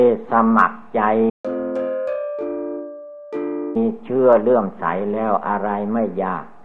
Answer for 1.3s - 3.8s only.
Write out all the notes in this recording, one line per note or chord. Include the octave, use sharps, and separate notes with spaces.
A3 C4 F4 A4 C5 D#5
C5 D#5
D5
D4 F4 A4
D4 F4 A4